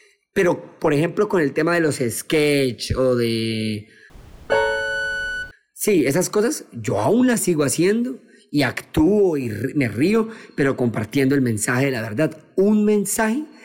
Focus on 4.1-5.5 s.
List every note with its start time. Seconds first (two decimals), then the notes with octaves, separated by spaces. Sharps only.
4.50 A4 C#5 A#5 F#6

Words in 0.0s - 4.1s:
Pero, por ejemplo, con el tema de los sketch o de...